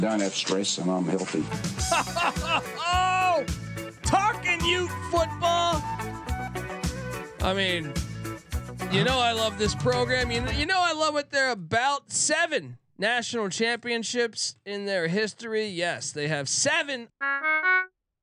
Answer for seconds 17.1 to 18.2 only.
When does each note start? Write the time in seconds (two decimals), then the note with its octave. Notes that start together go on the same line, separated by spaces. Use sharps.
17.22 C#4
17.43 D#4
17.63 F#4